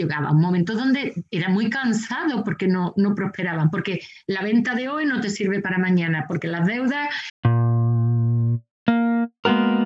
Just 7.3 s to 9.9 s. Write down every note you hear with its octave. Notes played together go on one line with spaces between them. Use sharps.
A#2
A#3
G#3 A#3 B3 F#4 A#4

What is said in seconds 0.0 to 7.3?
llegaba un momento donde era muy cansado porque no, no prosperaban, porque la venta de hoy no te sirve para mañana, porque las deudas